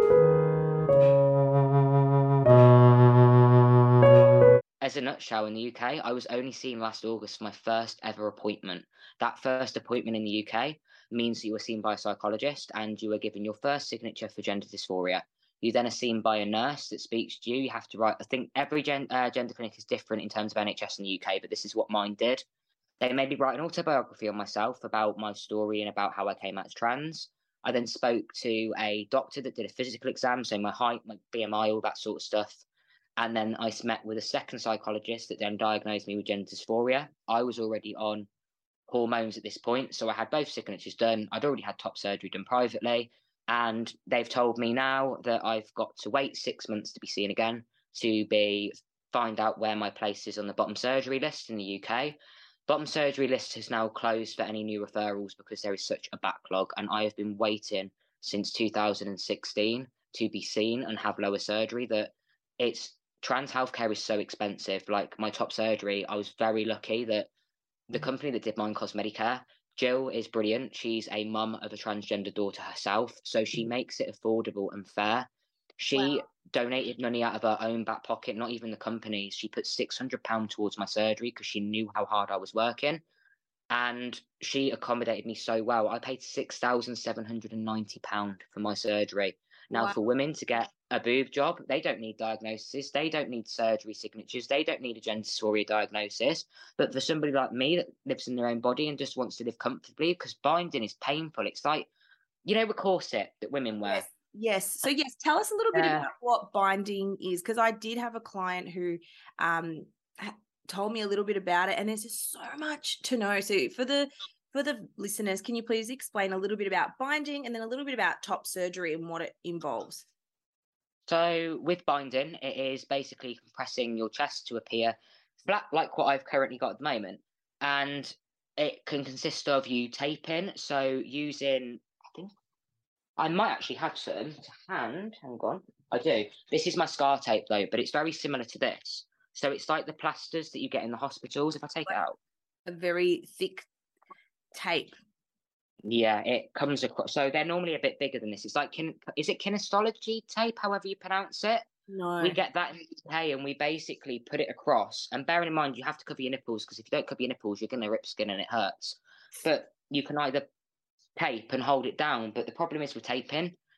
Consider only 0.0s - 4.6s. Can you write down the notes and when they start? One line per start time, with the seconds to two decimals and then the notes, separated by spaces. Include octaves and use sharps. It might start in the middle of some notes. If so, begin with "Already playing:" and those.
Already playing: G#4 A#4
0.10 D#3 B4
0.88 C#3 C#5
2.45 B2 D#5
4.02 C#5
4.41 B4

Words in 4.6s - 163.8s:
As a nutshell, in the UK, I was only seen last August for my first ever appointment. That first appointment in the UK means that you were seen by a psychologist and you were given your first signature for gender dysphoria. You then are seen by a nurse that speaks to you. You have to write. I think every gen, uh, gender clinic is different in terms of NHS in the UK, but this is what mine did. They made me write an autobiography on myself about my story and about how I came out as trans. I then spoke to a doctor that did a physical exam, so my height, my BMI, all that sort of stuff. And then I met with a second psychologist that then diagnosed me with gender dysphoria. I was already on hormones at this point, so I had both signatures done. I'd already had top surgery done privately, and they've told me now that I've got to wait six months to be seen again to be find out where my place is on the bottom surgery list in the UK. Bottom surgery list has now closed for any new referrals because there is such a backlog, and I have been waiting since 2016 to be seen and have lower surgery. That it's trans healthcare is so expensive. Like my top surgery, I was very lucky that the mm. company that did mine, Cosmedicare, Jill is brilliant. She's a mum of a transgender daughter herself, so she mm. makes it affordable and fair. She Wow. donated money out of her own back pocket, not even the company's. She put six hundred pound towards my surgery because she knew how hard I was working, and she accommodated me so well. I paid six thousand seven hundred and ninety pound for my surgery. Now, Wow. for women to get a boob job, they don't need diagnosis, they don't need surgery signatures, they don't need a gender dysphoria diagnosis. But for somebody like me that lives in their own body and just wants to live comfortably, because binding is painful. It's like, you know, a corset that women wear. Yes. Yes. So yes, tell us a little bit about what binding is because I did have a client who um told me a little bit about it and there's just so much to know. So for the for the listeners, can you please explain a little bit about binding and then a little bit about top surgery and what it involves? So with binding, it is basically compressing your chest to appear flat, like what I've currently got at the moment, and it can consist of you taping. So using, I think, I might actually have some to hand. Hang on, I do. This is my scar tape though, but it's very similar to this. So it's like the plasters that you get in the hospitals. If I take it out, A very thick tape. Yeah, it comes across. So they're normally a bit bigger than this. It's like, kin- is it kinestology tape, however you pronounce it? No. We get that in the UK and we basically put it across. And bearing in mind, you have to cover your nipples because if you don't cover your nipples, you're going to rip skin and it hurts. But you can either tape and hold it down. But the problem is with taping,